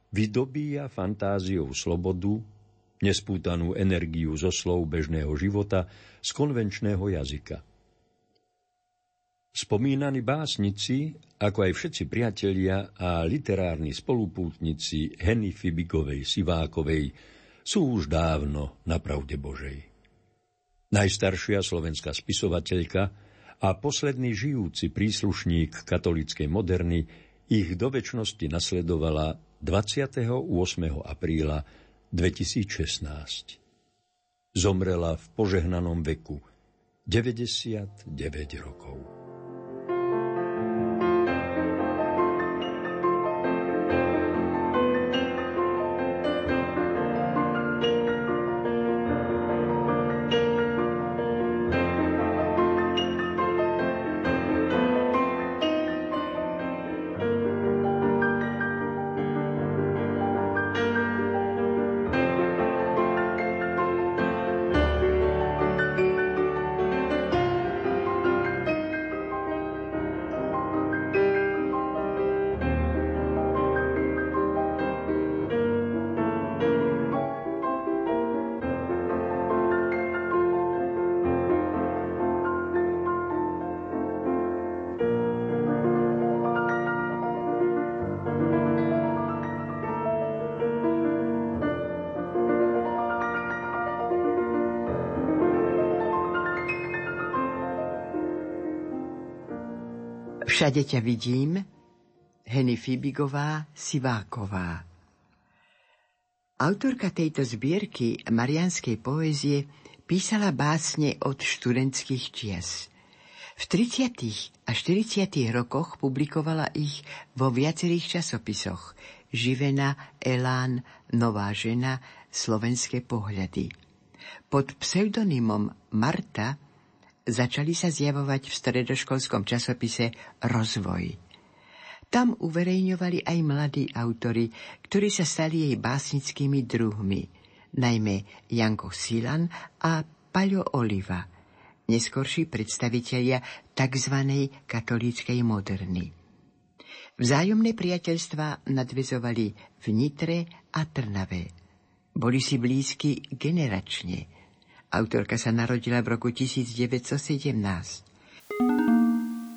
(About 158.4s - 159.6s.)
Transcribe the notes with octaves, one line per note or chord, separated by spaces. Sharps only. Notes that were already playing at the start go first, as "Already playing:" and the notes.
G#4
B3
D4
D#4
A#3